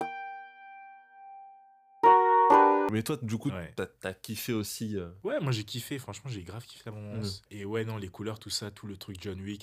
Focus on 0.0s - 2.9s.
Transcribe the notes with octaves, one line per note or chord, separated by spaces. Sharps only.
G5
F#4 A#4
D4 G4 B4